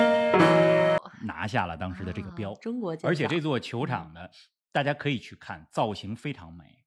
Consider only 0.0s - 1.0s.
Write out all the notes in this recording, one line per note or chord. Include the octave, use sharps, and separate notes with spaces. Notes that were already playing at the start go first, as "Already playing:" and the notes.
Already playing: A#3 D#5
F#3
E3 D#5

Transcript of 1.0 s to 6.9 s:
拿下了当时的这个标。中国建而且这座球场呢，大家可以去看，造型非常美。